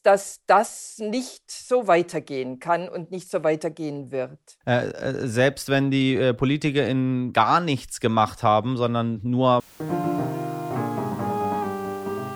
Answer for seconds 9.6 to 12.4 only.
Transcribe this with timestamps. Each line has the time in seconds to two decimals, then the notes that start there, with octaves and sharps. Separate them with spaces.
9.80 D#3
9.89 D3 F3 F4
10.04 D3 F3
10.18 C3 D#3
10.33 F4
10.70 C3
10.75 A#2 D3 G#4
10.97 G#2 C3
11.12 G#2
11.19 G2 A#2 G#4
11.30 G#2
11.40 G2
11.52 G#2
11.62 G2 G4
11.85 G2
12.05 G#2 G4
12.17 C3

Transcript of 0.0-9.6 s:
dass das nicht so weitergehen kann und nicht so weitergehen wird. Äh, äh, selbst wenn die äh, PolitikerInnen gar nichts gemacht haben, sondern nur